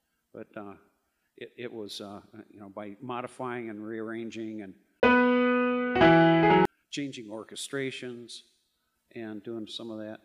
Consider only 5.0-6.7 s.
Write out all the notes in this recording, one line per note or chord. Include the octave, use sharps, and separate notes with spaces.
B3 B4
F#4
E3 E4
G#4
F#3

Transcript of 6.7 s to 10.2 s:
changing orchestrations and doing some of that.